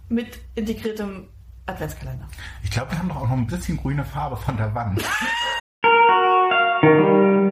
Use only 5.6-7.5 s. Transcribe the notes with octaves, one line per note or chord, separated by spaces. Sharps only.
A#4
F#4
F5
D#3
G3